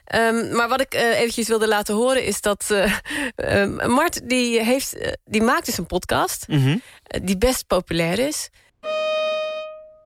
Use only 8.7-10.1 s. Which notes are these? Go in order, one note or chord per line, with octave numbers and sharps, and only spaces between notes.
D#5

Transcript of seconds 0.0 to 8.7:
Um, maar wat ik uh, eventjes wilde laten horen is dat... Uh, uh, Mart die heeft, die maakt dus een podcast mm -hmm. die best populair is.